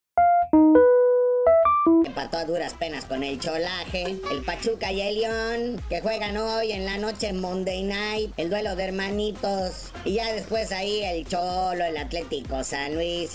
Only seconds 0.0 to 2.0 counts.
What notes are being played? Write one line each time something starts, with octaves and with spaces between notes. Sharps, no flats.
F5
D#4
B4
E5
D6
E4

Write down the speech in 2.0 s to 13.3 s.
empató a duras penas con el Cholaje. El Pachuca y el León, que juegan hoy en la noche en Monday Night. El duelo de hermanitos. Y ya después ahí el Cholo, el Atlético San Luis,